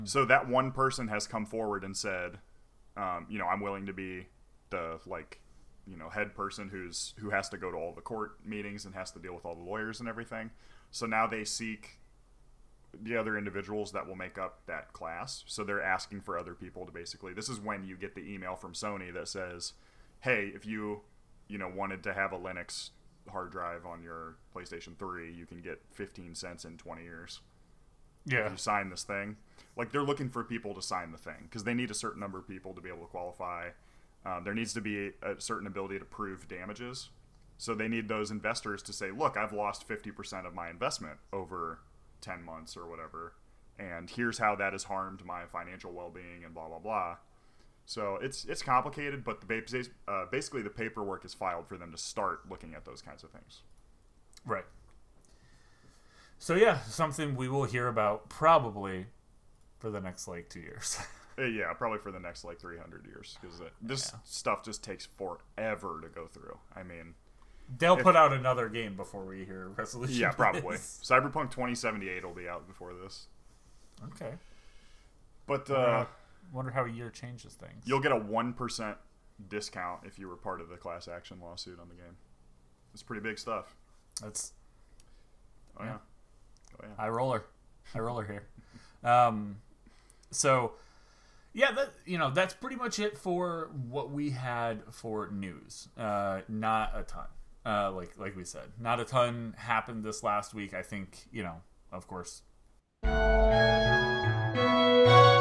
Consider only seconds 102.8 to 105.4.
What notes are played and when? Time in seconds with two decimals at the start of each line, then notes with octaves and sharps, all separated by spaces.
103.04 G1 A3 F#5
103.51 A#2 G#5
103.86 B2
104.23 A2
104.55 B3 B4 E5 C#6
105.05 A#2 C#5 F#5 C#6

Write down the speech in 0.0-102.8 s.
So that one person has come forward and said, um, you know, I'm willing to be the like, you know, head person who's who has to go to all the court meetings and has to deal with all the lawyers and everything. So now they seek the other individuals that will make up that class. So they're asking for other people to basically. This is when you get the email from Sony that says, "Hey, if you, you know, wanted to have a Linux hard drive on your PlayStation 3, you can get 15 cents in 20 years." Yeah. you sign this thing. Like they're looking for people to sign the thing because they need a certain number of people to be able to qualify. Um, there needs to be a certain ability to prove damages. So they need those investors to say, look, I've lost 50% of my investment over 10 months or whatever. And here's how that has harmed my financial well being and blah, blah, blah. So it's it's complicated, but the uh, basically the paperwork is filed for them to start looking at those kinds of things. Right. So yeah, something we will hear about probably for the next like two years. Uh, yeah, probably for the next like 300 years because this yeah. stuff just takes forever to go through. I mean, they'll if, put out another game before we hear resolution. Yeah, probably. Cyberpunk 2078 will be out before this. Okay. But uh, wonder how a year changes things. You'll get a one percent discount if you were part of the class action lawsuit on the game. It's pretty big stuff. That's. Oh yeah. yeah. Oh, yeah. High roller, high roller here. Um, so yeah, that you know that's pretty much it for what we had for news. Uh, not a ton. Uh, like like we said, not a ton happened this last week. I think you know, of course,